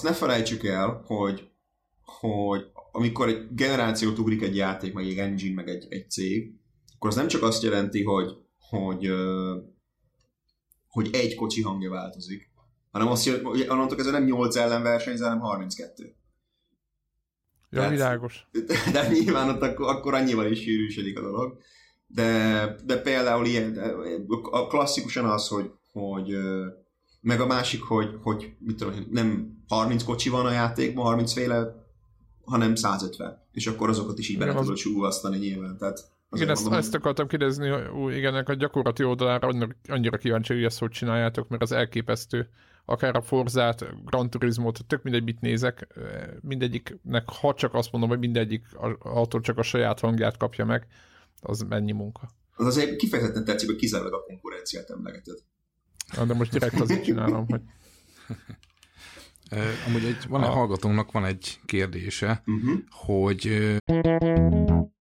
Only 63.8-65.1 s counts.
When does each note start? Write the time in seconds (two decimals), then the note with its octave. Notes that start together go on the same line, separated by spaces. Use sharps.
63.89 E3
64.04 E3
64.21 E3
64.36 E2
64.52 G#3
64.68 E2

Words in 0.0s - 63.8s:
ne felejtsük el, hogy, hogy amikor egy generációt ugrik egy játék, meg egy engine, meg egy, egy cég, akkor az nem csak azt jelenti, hogy, hogy, ö, hogy egy kocsi hangja változik, hanem azt jelenti, hogy onnantól ez nem 8 ellen versenyzel, hanem 32. Ja, Tehát, világos. De nyilván ott akkor, akkor annyival is sűrűsödik a dolog. De, de például ilyen, a klasszikusan az, hogy, hogy meg a másik, hogy, hogy mit tudom, nem 30 kocsi van a játékban, 30 féle, hanem 150. És akkor azokat is így bele tudod súvasztani nyilván. Tehát igen, ezt, mondom, ezt akartam kérdezni, hogy igen, a gyakorlati oldalára annyira, annyira kíváncsi, hogy ezt hogy csináljátok, mert az elképesztő. Akár a Forzát, Gran Turismo-t, tök mindegy, mit nézek, mindegyiknek, ha csak azt mondom, hogy mindegyik attól csak a saját hangját kapja meg, az mennyi munka. Az azért kifejezetten tetszik, hogy kizárólag a konkurenciát emlegeted. De most direkt azért csinálom, hogy Amúgy egy, van a... egy hallgatónak van egy kérdése, uh-huh. hogy